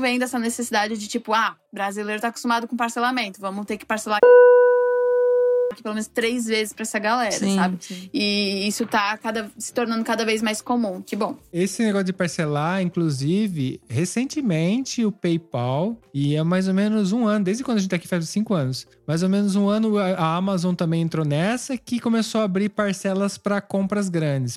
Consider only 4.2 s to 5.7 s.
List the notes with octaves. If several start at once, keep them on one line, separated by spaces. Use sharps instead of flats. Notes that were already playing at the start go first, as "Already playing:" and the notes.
B4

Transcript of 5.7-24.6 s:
aqui pelo menos três vezes pra essa galera, Sim, sabe? sim. E isso tá cada, se tornando cada vez mais comum. Que bom. Esse negócio de parcelar, inclusive, recentemente o PayPal, e é mais ou menos um ano, desde quando a gente tá aqui faz cinco anos, mais ou menos um ano a Amazon também entrou nessa, que começou a abrir parcelas para compras grandes.